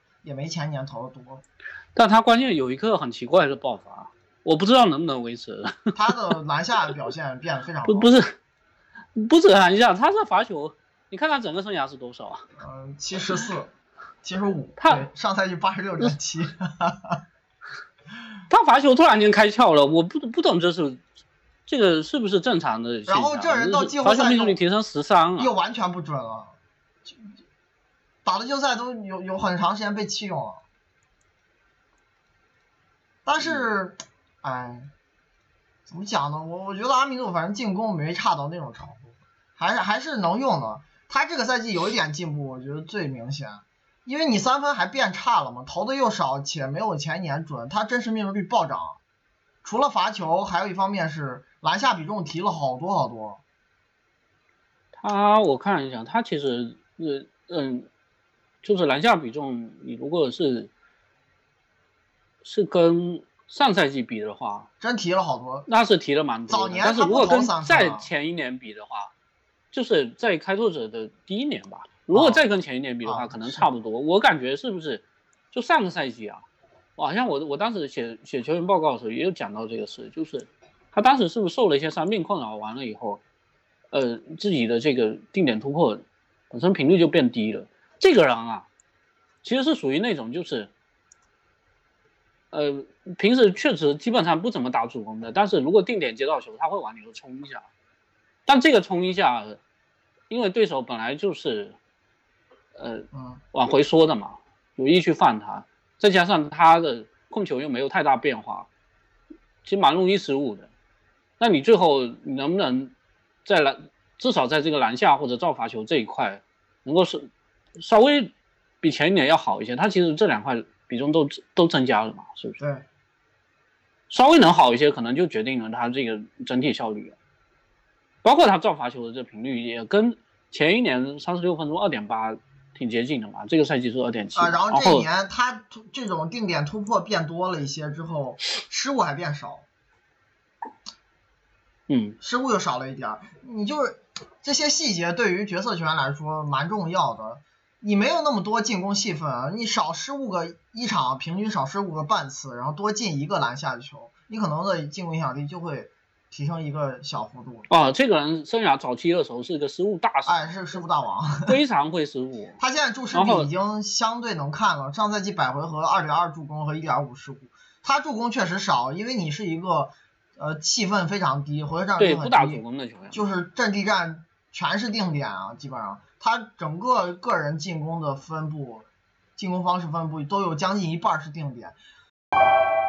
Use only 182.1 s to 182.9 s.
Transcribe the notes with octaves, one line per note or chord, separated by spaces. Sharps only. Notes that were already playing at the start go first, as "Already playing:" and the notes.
E5 G5 C#6